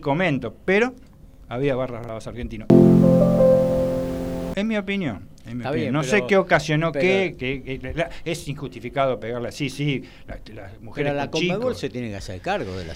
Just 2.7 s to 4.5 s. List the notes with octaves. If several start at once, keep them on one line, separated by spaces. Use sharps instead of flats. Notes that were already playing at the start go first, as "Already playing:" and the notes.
Already playing: C3 F3 A3 E5
C5
D5
C5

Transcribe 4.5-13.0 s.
En mi opinión. en mi Está opinión. bien, no pero- sé qué ocasionó pero- qué, que, que- la- es injustificado pegarle así, sí, la- las mujeres Pero la con Conmebol se tiene que hacer cargo de la